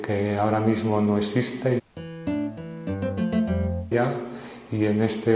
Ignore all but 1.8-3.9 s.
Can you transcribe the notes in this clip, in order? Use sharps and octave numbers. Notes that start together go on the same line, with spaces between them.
E3
A2 D4
E3
G2 D4
C4
F3 A3
A3
F2 G3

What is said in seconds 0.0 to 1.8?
que ahora mismo no existe